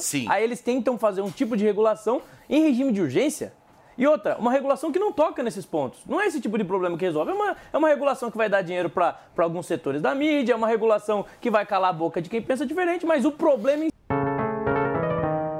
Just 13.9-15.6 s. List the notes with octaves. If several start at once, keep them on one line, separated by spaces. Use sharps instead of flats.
C#3 A4
A4
A3 G#4
C#3 A#4
A4
A#4
E3 E5
D#5
D5
D#3 D#5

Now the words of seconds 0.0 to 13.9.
Sim. Aí eles tentam fazer um tipo de regulação em regime de urgência. E outra, uma regulação que não toca nesses pontos. Não é esse tipo de problema que resolve. É uma, é uma regulação que vai dar dinheiro para alguns setores da mídia, é uma regulação que vai calar a boca de quem pensa diferente, mas o problema em